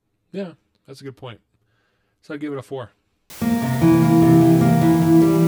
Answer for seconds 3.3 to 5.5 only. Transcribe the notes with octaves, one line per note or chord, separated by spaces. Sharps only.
A#3
C3
E3
A#3
C3
E3
A#3
E3
E3
G3